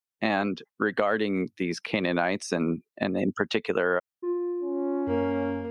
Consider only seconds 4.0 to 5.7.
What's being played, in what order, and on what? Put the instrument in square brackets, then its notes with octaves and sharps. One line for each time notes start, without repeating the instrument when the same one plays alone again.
[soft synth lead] F4
[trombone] C#4
[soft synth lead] F#2 [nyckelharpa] A#3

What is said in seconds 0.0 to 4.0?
And regarding these Canaanites, and and in particular.